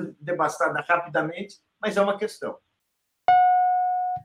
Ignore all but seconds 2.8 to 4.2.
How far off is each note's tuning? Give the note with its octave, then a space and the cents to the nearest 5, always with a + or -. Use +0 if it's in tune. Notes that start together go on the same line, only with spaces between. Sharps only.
F#5 -25